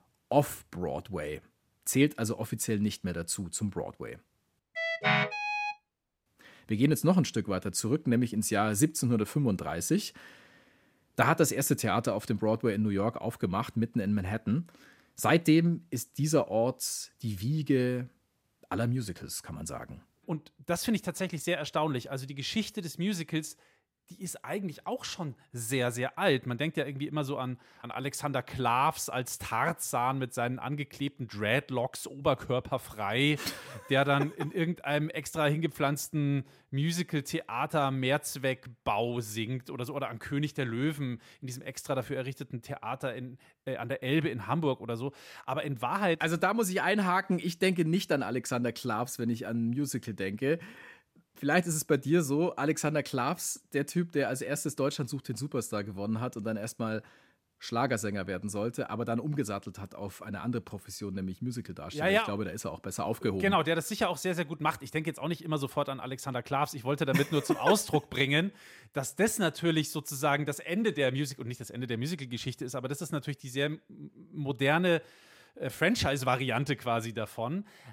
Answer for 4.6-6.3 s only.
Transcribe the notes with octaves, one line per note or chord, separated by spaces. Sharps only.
E5
C#3 E3 G#3 F#5
G#5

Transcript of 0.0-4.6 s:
off Broadway, zählt also offiziell nicht mehr dazu zum Broadway.